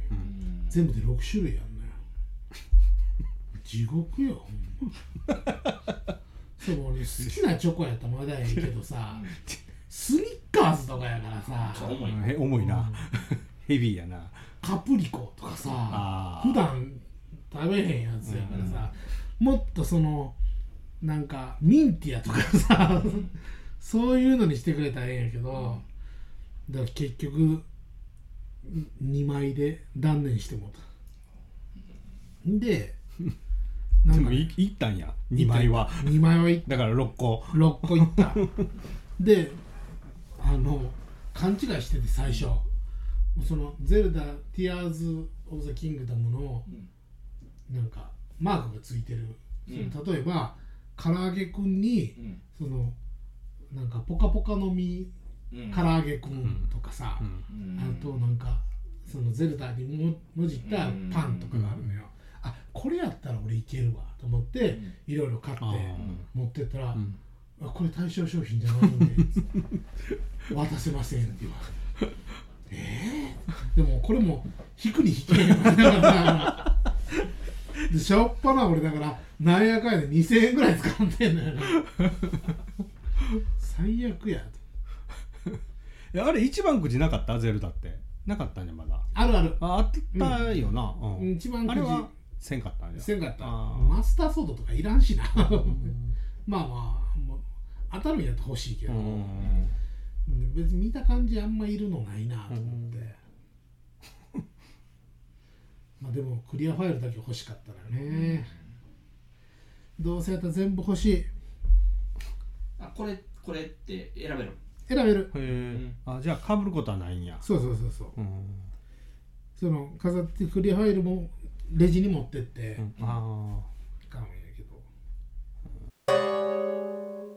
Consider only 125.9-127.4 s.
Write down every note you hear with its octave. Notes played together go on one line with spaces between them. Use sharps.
G3 G#3 C#5 F#5